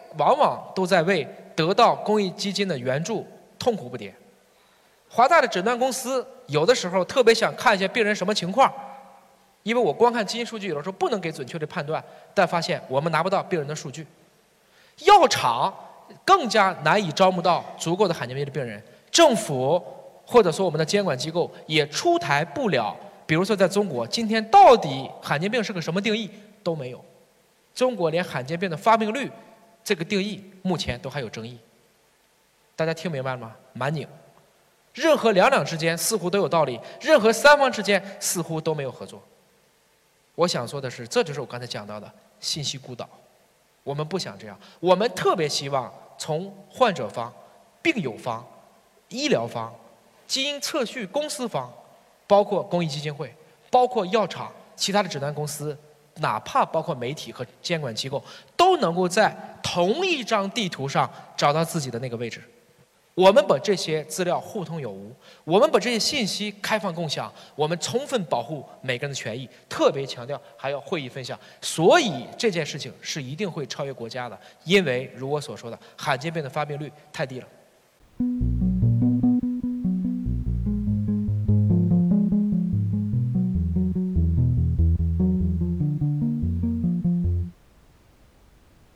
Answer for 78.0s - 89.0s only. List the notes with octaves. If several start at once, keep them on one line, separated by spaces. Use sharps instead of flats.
B3
A#1
F#3
A#2
B3
B3
B3
B3
F#3
B3
A#1
A#1
G#3
G#2
G#3
G#2
G#2
F3
F3
G#3
G#3
F3
G#2
G#3
B2
F#3
E2
F#3
F#3
E2
B2
E2
E2
E2
F#3
E2
F3
D3
D3
A#3
F2
A#3
F3
F3
F2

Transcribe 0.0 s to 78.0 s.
往往都在为得到公益基金的援助痛苦不迭。华大的诊断公司有的时候特别想看一下病人什么情况，因为我光看基因数据有的时候不能给准确的判断，但发现我们拿不到病人的数据。药厂更加难以招募到足够的罕见病的病人，政府或者说我们的监管机构也出台不了。比如说在中国，今天到底罕见病是个什么定义都没有，中国连罕见病的发病率这个定义目前都还有争议。大家听明白了吗？蛮拧。任何两两之间似乎都有道理，任何三方之间似乎都没有合作。我想说的是，这就是我刚才讲到的信息孤岛。我们不想这样，我们特别希望从患者方、病友方、医疗方、基因测序公司方，包括公益基金会、包括药厂、其他的诊断公司，哪怕包括媒体和监管机构，都能够在同一张地图上找到自己的那个位置。我们把这些资料互通有无，我们把这些信息开放共享，我们充分保护每个人的权益，特别强调还要会议分享。所以这件事情是一定会超越国家的，因为如我所说的，罕见病的发病率太低了。